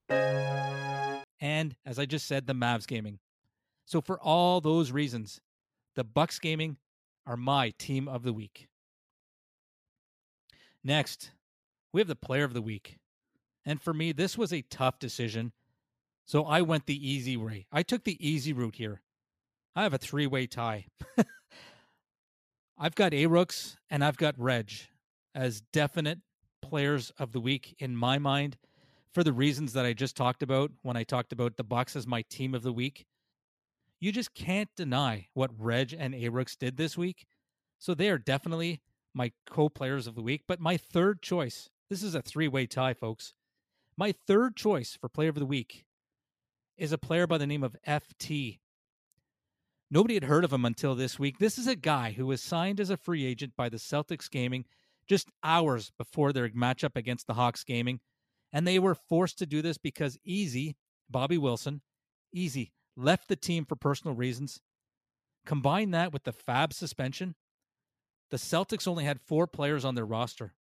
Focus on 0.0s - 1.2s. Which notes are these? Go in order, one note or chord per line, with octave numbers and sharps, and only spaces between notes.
C#3 C5 D#5 G#5